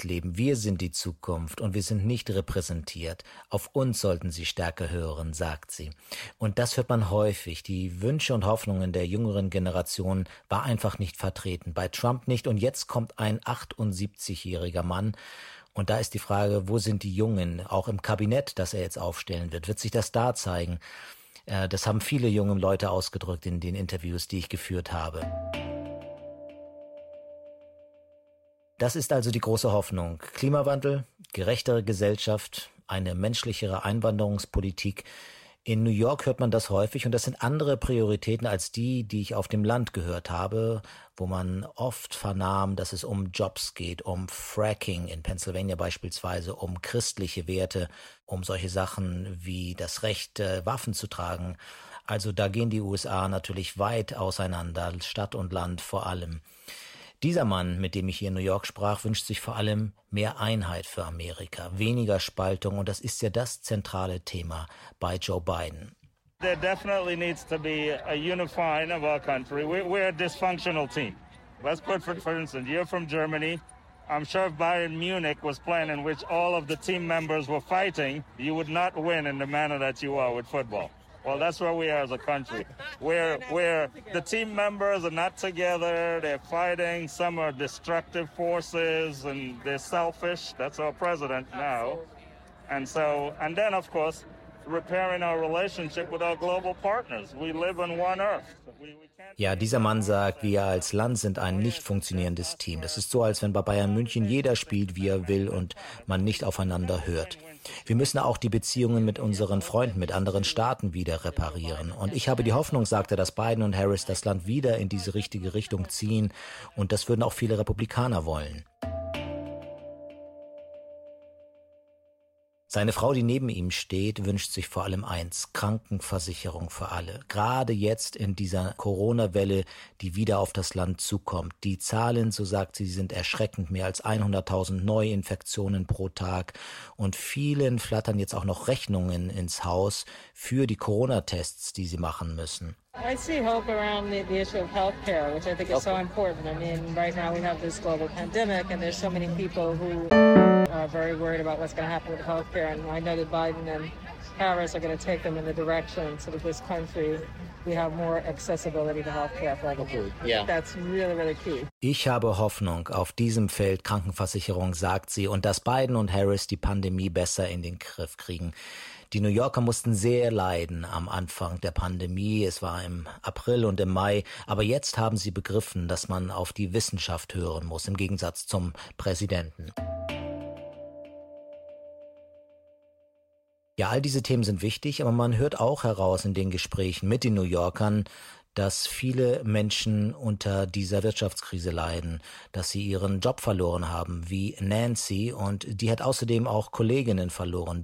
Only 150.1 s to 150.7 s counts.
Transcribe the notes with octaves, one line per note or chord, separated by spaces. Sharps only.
A3 D5
F#3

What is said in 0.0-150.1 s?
leben. Wir sind die Zukunft und wir sind nicht repräsentiert. Auf uns sollten sie stärker hören, sagt sie. Und das hört man häufig. Die Wünsche und Hoffnungen der jüngeren Generation war einfach nicht vertreten. Bei Trump nicht. Und jetzt kommt ein 78-jähriger Mann und da ist die Frage, wo sind die Jungen, auch im Kabinett, das er jetzt aufstellen wird? Wird sich das da zeigen? Äh, Das haben viele junge Leute ausgedrückt in den Interviews, die ich geführt habe. Das ist also die große Hoffnung. Klimawandel, gerechtere Gesellschaft, eine menschlichere Einwanderungspolitik. In New York hört man das häufig und das sind andere Prioritäten als die, die ich auf dem Land gehört habe, wo man oft vernahm, dass es um Jobs geht, um Fracking in Pennsylvania beispielsweise, um christliche Werte, um solche Sachen wie das Recht, äh, Waffen zu tragen. Also da gehen die USA natürlich weit auseinander, Stadt und Land vor allem. Dieser Mann, mit dem ich hier in New York sprach, wünscht sich vor allem mehr Einheit für Amerika, weniger Spaltung und das ist ja das zentrale Thema bei Joe Biden. There definitely needs to be a unifying of our country. We're, we're a dysfunctional team. Let's put, for, for instance, you're from Germany. I'm sure if Bayern Munich was playing in which all of the team members were fighting, you would not win in the manner that you are with football. Well, that's where we are as a country. Where where the team members are not together, they're fighting. Some are destructive forces and they're selfish. That's our president now. And so, and then of course, Ja, dieser Mann sagt, wir als Land sind ein nicht funktionierendes Team. Das ist so, als wenn bei Bayern München jeder spielt, wie er will und man nicht aufeinander hört. Wir müssen auch die Beziehungen mit unseren Freunden, mit anderen Staaten wieder reparieren. Und ich habe die Hoffnung, sagte, dass Biden und Harris das Land wieder in diese richtige Richtung ziehen. Und das würden auch viele Republikaner wollen. Seine Frau, die neben ihm steht, wünscht sich vor allem eins, Krankenversicherung für alle. Gerade jetzt in dieser Corona-Welle, die wieder auf das Land zukommt. Die Zahlen, so sagt sie, sind erschreckend. Mehr als 100.000 Neuinfektionen pro Tag. Und vielen flattern jetzt auch noch Rechnungen ins Haus für die Corona-Tests, die sie machen müssen. I see hope around the, the issue of healthcare, which I think is so important. I mean, right now we have this global pandemic, and there's so many people who